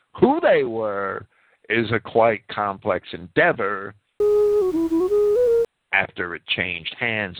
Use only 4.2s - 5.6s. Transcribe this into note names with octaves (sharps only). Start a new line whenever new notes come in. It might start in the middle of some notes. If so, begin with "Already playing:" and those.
Already playing: G#4
F#4
D#4
E4
E4
F#4
G#4
B4
A#4